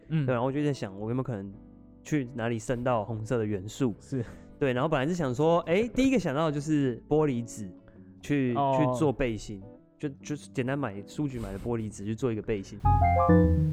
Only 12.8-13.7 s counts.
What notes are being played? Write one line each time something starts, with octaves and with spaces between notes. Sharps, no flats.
G1 F#2 C3 G#5 D#6
F2 F5 G5 C7
C5 F5 G#5 C6 D6
F#2 F3 D#4 B4 A6
E2
D#3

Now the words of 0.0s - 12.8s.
嗯对，然后我就在想，我有没有可能去哪里升到红色的元素？是对，然后本来是想说，哎，第一个想到的就是玻璃纸，去、哦。去做背心，就就是简单买书局买的玻璃纸去做一个背心。